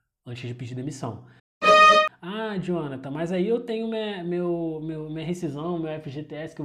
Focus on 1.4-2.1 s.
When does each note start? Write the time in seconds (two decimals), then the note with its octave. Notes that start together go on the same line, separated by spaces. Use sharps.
1.64 D#5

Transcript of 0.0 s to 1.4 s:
antes de pedir demissão.